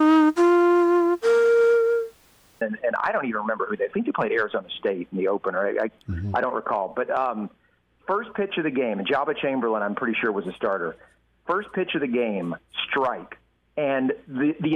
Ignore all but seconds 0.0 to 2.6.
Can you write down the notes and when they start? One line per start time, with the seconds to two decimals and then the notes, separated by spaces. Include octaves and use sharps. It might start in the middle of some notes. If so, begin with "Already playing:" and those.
Already playing: D#4
0.37 F4
1.22 A#4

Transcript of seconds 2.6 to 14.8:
and, and I don't even remember who they. I think they played Arizona State in the opener. I, I, mm-hmm. I don't recall, but um, first pitch of the game, and Joba Chamberlain, I'm pretty sure was a starter. First pitch of the game, strike, and the the